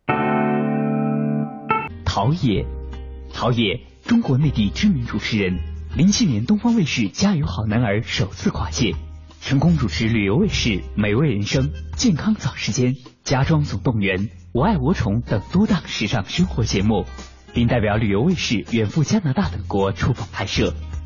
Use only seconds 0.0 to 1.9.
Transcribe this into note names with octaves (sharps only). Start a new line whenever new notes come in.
D3 A3 C4 F#4 A4
A4